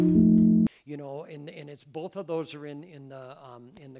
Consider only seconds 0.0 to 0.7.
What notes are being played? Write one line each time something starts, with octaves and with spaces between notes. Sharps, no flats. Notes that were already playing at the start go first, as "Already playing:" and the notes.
Already playing: F3 D#4
A3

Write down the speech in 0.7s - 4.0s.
you know, and, and it's both of those are in, in, the, um, in the